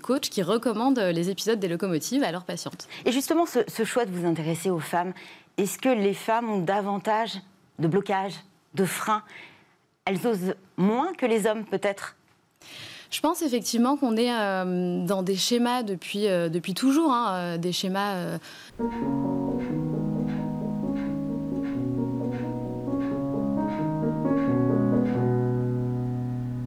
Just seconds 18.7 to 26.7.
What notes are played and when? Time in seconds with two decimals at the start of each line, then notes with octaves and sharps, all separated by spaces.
18.79 A#3
19.02 C#3
19.24 F#3
19.47 B3
19.70 D#3
19.93 G#3
20.15 B3
20.38 D#4
20.61 G#3
20.83 C#4
21.06 D#3
21.29 A#3
21.52 C#4
21.75 B2
21.97 A#3
22.20 B3
22.43 D#4
22.65 F#3
22.87 C#4
23.11 C#3
23.34 G#3
23.57 D#4
23.79 D#3
24.02 A#3
24.25 C#4
24.47 B2
24.70 G#3
24.92 B3
25.15 B2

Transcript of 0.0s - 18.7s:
coachs qui recommandent les épisodes des locomotives à leurs patientes. Et justement ce, ce choix de vous intéresser aux femmes, est-ce que les femmes ont davantage de blocages, de freins? Elles osent moins que les hommes peut-être? Je pense effectivement qu'on est euh, dans des schémas depuis, euh, depuis toujours, hein, euh, des schémas